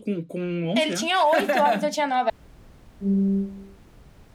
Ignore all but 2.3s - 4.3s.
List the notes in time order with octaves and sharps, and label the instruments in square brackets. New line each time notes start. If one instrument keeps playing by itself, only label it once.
[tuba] G3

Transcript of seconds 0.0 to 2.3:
com, com 11 ele anos. tinha oito anos, eu tinha nove.